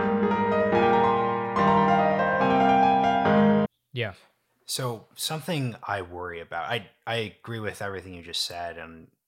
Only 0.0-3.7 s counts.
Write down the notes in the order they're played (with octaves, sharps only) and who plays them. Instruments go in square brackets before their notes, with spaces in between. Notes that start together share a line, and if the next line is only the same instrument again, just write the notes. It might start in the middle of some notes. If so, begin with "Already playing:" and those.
Already playing: [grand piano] G#2 G3 A#3 G#4
G#4
A#4
D#5
A#2 G3 A#3 G#5
G5
A#5
C6
G2 D#3 G3 C6
A#5
G5
F5
D#5
C5
C3 G3 A#3 G#5
G5
F5
G5
G#5
F5
G#2 D#3 G#3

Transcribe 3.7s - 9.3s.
Yeah. So something I worry about, I I agree with everything you just said, and